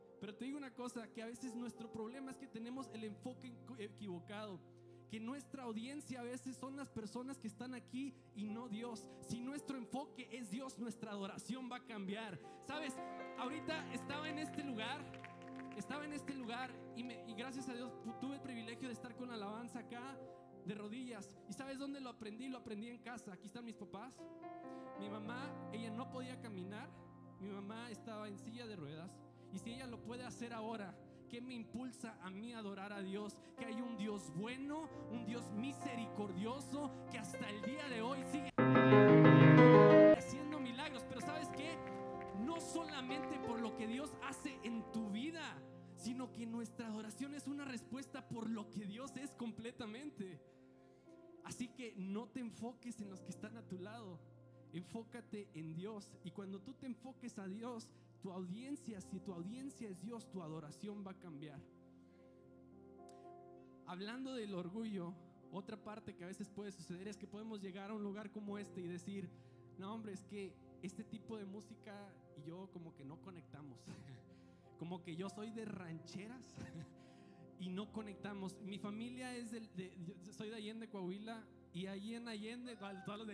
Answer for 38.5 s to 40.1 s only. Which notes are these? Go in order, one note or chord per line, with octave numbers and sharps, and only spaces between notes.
C3
C3
G#3
D#3
C3
D#3
B3
G#3
D#4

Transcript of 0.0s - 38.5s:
Pero te digo una cosa, que a veces nuestro problema es que tenemos el enfoque equivocado que nuestra audiencia a veces son las personas que están aquí y no Dios. Si nuestro enfoque es Dios, nuestra adoración va a cambiar. Sabes, ahorita estaba en este lugar, estaba en este lugar y, gracias a Dios tuve el privilegio de estar con alabanza acá de rodillas. ¿Y sabes dónde lo aprendí? Lo aprendí en casa. Aquí están mis papás. Mi mamá, ella no podía caminar. Mi mamá estaba en silla de ruedas. Y si ella lo puede hacer ahora, ¿qué me impulsa a mí adorar a Dios? Que hay un Dios bueno, un Dios misericordioso, que hasta el día de hoy sigue